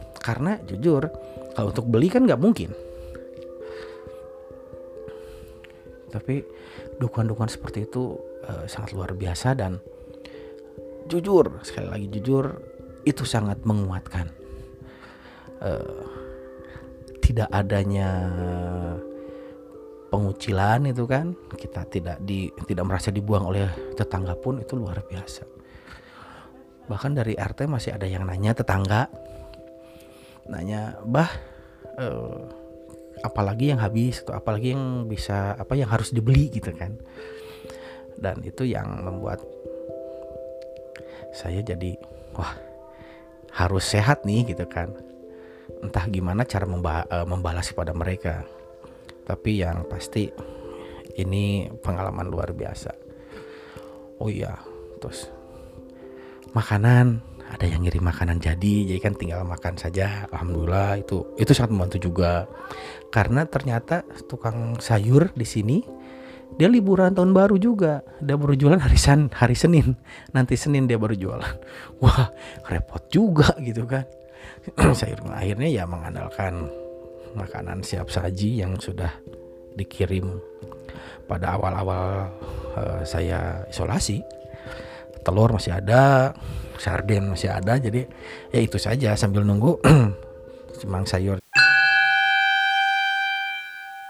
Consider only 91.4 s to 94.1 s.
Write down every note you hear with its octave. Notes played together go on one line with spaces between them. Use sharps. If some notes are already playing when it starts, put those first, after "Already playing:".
G5 F#6 G#6 E7